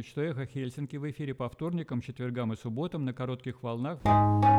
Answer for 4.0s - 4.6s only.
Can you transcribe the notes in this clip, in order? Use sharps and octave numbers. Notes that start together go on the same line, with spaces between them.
G#2 G#3
C#4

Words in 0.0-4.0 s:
что «Эхо Хельсинки» в эфире по вторникам, четвергам и субботам на коротких волнах